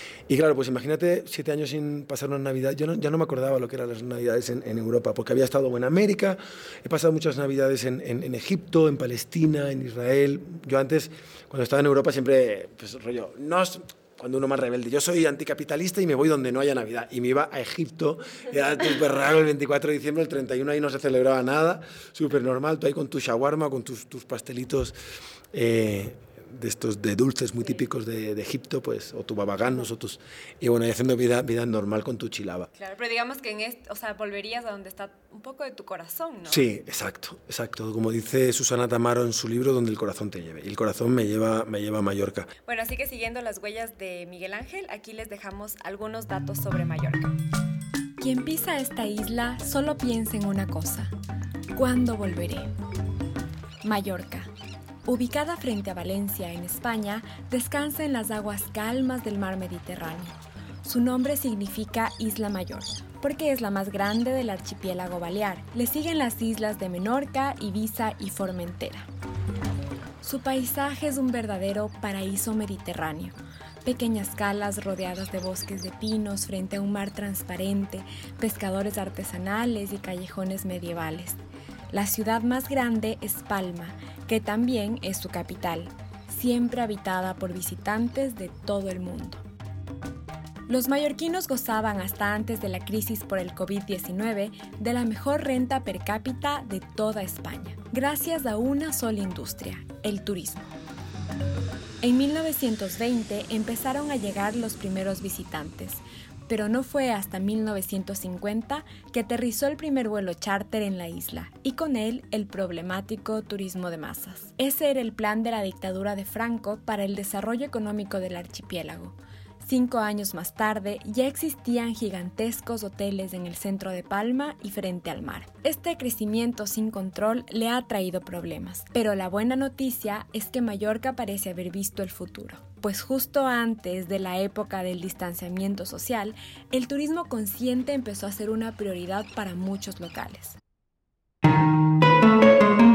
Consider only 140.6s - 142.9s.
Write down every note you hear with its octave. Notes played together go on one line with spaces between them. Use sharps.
D#3
B4
A3
C#5
G#3
A#3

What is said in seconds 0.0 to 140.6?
Y claro, pues imagínate siete años sin pasar una Navidad. Yo ya no me acordaba lo que eran las Navidades en, Europa, porque había estado en América, he pasado muchas Navidades en, Egipto, en Palestina, en Israel. Yo antes, cuando estaba en Europa, siempre, pues rollo, no, cuando uno más rebelde. Yo soy anticapitalista y me voy donde no haya Navidad. Y me iba a Egipto, era súper raro el 24 de diciembre, el 31 ahí no se celebraba nada, súper normal, tú ahí con tu shawarma, con tus, tus pastelitos eh, de estos de dulces muy típicos de, de, Egipto, pues, o tu babaganos, o tus. Y bueno, y haciendo vida, vida normal con tu chilaba. Claro, pero digamos que en este, o sea, volverías a donde está un poco de tu corazón, ¿no? Sí, exacto, exacto. Como dice Susana Tamaro en su libro, donde el corazón te lleve. Y el corazón me lleva, me lleva a Mallorca. Bueno, así que siguiendo las huellas de Miguel Ángel, aquí les dejamos algunos datos sobre Mallorca. Quien pisa esta isla solo piensa en una cosa: ¿cuándo volveré? Mallorca ubicada frente a Valencia, en España, descansa en las aguas calmas del mar Mediterráneo. Su nombre significa Isla Mayor, porque es la más grande del archipiélago balear. Le siguen las islas de Menorca, Ibiza y Formentera. Su paisaje es un verdadero paraíso mediterráneo. Pequeñas calas rodeadas de bosques de pinos frente a un mar transparente, pescadores artesanales y callejones medievales. La ciudad más grande es Palma, que también es su capital, siempre habitada por visitantes de todo el mundo. Los mallorquinos gozaban hasta antes de la crisis por el COVID-19 de la mejor renta per cápita de toda España, gracias a una sola industria, el turismo. En 1920 empezaron a llegar los primeros visitantes, pero no fue hasta 1950 que aterrizó el primer vuelo charter en la isla y con él el problemático turismo de masas. Ese era el plan de la dictadura de Franco para el desarrollo económico del archipiélago. Cinco años más tarde ya existían gigantescos hoteles en el centro de Palma y frente al mar. Este crecimiento sin control le ha traído problemas, pero la buena noticia es que Mallorca parece haber visto el futuro pues justo antes de la época del distanciamiento social, el turismo consciente empezó a ser una prioridad para muchos locales.